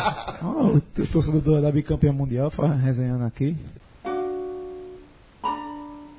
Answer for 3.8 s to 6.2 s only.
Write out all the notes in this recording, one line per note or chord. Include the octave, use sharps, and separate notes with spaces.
D4 F#4 F5
D4 A#4 A#5 B5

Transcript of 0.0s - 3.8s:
Ó, o torcedor do- da bicampeã mundial fala, resenhando aqui.